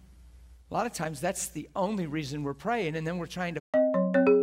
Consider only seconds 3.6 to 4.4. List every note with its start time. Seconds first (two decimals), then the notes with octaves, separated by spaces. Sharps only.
3.74 C4 D#5
3.94 F#3 C#5
4.14 C4 C#5
4.27 G#4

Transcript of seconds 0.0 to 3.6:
A lot of times that's the only reason we're praying, and then we're trying to